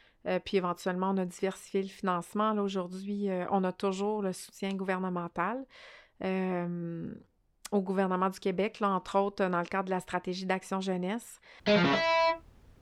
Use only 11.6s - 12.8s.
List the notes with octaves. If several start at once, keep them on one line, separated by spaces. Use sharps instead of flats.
G#3
F3
C#3
E4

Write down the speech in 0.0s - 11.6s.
Euh, puis éventuellement, on a diversifié le financement. Là, aujourd'hui, euh, on a toujours le soutien gouvernemental au gouvernement du Québec, là, entre autres dans le cadre de la stratégie d'action jeunesse